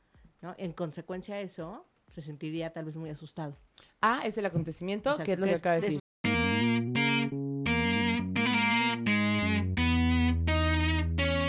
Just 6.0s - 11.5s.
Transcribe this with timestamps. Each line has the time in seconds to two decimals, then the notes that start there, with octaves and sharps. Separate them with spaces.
6.25 G#2 A#3
6.35 E2
6.44 F#2
6.52 G#2
6.61 A#2
6.87 B2
6.96 C#3 A#3
7.32 C#3
7.66 E2 A#3
7.85 F#2
7.96 G#2
8.01 F#2
8.19 F#2
8.37 G#2 A#3
8.44 A#2 B3
8.51 G#2 A#3
8.72 A#2
8.80 B2
8.89 A#2
9.07 G#2 G#3
9.42 F#2
9.78 E2 B3
10.48 D#4
11.19 C#4